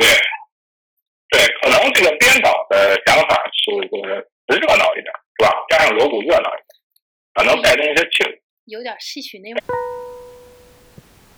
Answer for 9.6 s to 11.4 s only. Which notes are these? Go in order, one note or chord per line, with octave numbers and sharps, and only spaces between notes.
B4 A#5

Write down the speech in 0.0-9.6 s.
对，对，可能这个编导的想法是就是热闹一点，是吧？加上锣鼓热闹一点，可能带动一些气氛，有点戏曲那味儿。